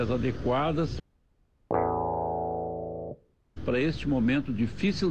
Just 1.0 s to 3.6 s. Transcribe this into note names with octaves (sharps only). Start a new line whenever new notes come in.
A1 E2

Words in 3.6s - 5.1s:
para este momento difícil